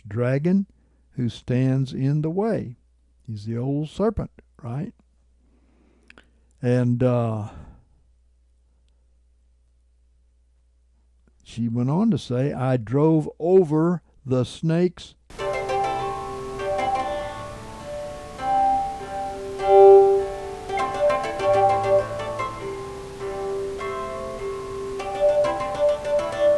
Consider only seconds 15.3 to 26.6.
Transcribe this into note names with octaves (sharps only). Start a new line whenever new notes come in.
C3 A3 A4 D5
C5 E5
G4 C5
E4 A4
C3 A3
A2 A3 D4 G4
C4 E4
C4
D4
A2 A3
D3 A3
D3 A3 C4 E4
C3 G3
C3 G3 D4 G4
D3 A3
G4
D3 A3 C4 E4
D4
C4 E4
E4 A4
A2 E3 G3 D4 G4
D4 G4
C4 E4
D4 G4
A2 E3 C5
A4 D5
C5 E5
C3 E3
C3 E3 G3
C3 A3 C5 E5
C3 A3
D3 A3 D4 G4
D4
D4
C4 E4
D3 A3 C4
D4
D4
D4
A2 A3 E4
D4